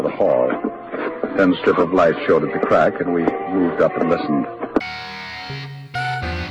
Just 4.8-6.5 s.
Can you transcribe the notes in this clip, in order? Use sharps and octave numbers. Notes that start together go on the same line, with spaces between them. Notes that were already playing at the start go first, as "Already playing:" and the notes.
A#4 F#5
C#3
C3 A4 A#4 F#5
E2 G2 F3 B3